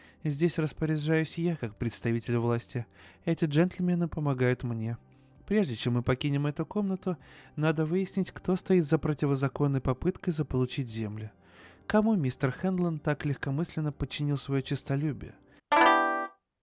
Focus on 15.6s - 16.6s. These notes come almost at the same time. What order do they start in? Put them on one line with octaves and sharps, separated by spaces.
D4 E4 B3 G4